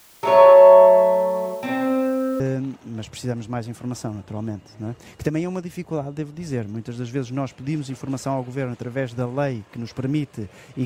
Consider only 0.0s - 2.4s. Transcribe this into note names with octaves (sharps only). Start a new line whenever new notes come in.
F#3 A3 C#5
C4 C5